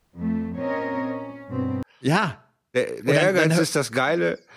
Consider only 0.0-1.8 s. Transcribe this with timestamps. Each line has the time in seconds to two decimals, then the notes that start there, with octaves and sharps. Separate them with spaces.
0.17 F2 A3
0.58 A#2 C4 C#4 A#4 C#5 D#5
1.08 C#4
1.49 G2 B2 C4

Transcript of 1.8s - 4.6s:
Ja. Der, der dann, Ehrgeiz dann, ist das Geile.